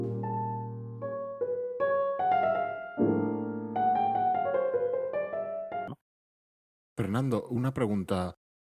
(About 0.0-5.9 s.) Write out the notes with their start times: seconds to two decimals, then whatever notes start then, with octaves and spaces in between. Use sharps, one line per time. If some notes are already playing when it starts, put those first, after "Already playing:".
Already playing: A#2 G3 A#3 C#4
0.23 A5
1.02 C#5
1.41 B4
1.80 C#5
2.19 F#5
2.32 F5
2.43 E5
2.55 F5
2.97 A2 F3 A#3 D4
3.76 F#5
3.95 G5
4.15 F#5
4.34 F5
4.45 C#5
4.54 C5
4.74 B4
4.93 C5
5.13 D5
5.33 E5
5.72 F5